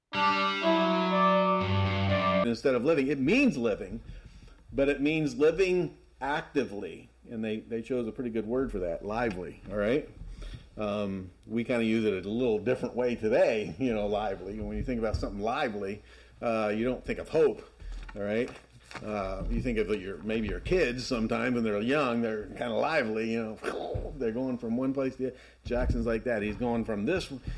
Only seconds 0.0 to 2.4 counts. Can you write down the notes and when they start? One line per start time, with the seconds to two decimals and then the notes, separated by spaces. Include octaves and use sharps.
0.15 G3 D4
0.63 F#3 E4
1.12 D5
1.61 G2
1.85 G2
2.09 F#2 D5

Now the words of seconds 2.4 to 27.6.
instead of living. It means living, but it means living actively, and they, they chose a pretty good word for that, lively, all right? Um, we kind of use it a little different way today, you know, lively. And when you think about something lively, uh, you don't think of hope, all right? Uh, you think of your maybe your kids sometimes when they're young, they're kind of lively, you know, they're going from one place to the other. Jackson's like that. He's going from this.